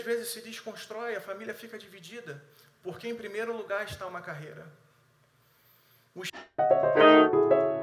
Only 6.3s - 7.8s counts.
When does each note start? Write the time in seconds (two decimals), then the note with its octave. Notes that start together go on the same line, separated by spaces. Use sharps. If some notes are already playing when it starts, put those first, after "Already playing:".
6.58 D#5 F#5
6.70 C#5 E5
6.83 C5 D#5
6.95 D#3 A3 D#4 G#4 C5
7.14 F#4 A4
7.33 E4 G#4
7.51 C#5 E5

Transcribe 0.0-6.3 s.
vezes se desconstrói, a família fica dividida, porque em primeiro lugar está uma carreira. Os